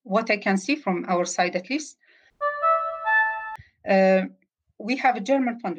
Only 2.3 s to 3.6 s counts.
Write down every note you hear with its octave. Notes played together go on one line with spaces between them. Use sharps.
D5
E5
A5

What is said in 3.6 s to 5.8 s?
uh, we have a German fund.